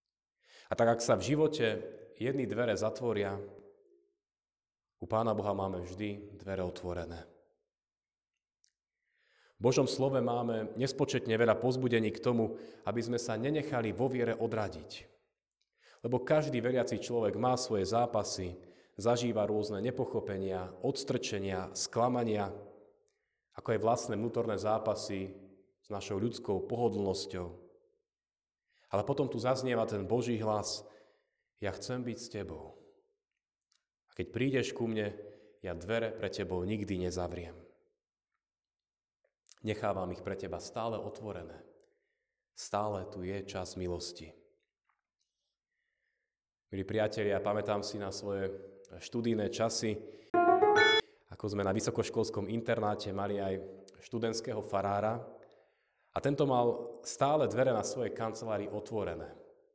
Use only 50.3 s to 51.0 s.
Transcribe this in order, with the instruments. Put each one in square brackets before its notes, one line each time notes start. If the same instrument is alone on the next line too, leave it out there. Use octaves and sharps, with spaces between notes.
[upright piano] F4
F#4
G#4
[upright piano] A4 [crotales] F#6 A6 C#7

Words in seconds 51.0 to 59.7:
ako sme na vysokoškolskom internáte mali aj študentského farára a tento mal stále dvere na svojej kancelárii otvorené.